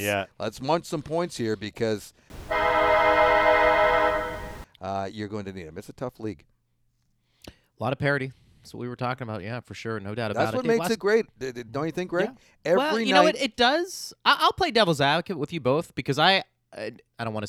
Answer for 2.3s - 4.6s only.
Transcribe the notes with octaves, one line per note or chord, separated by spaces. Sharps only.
D#4 G#4 B4 D#5 E5 C6